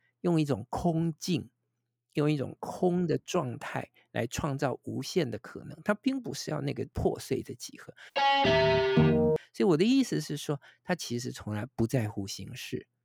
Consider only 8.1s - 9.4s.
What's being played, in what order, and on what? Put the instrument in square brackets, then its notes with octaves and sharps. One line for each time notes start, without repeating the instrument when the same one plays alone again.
[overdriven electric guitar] C#5 G#5
[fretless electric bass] D1 D#2 [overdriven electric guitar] G4 E5
[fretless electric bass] F2 A#3 [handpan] D#3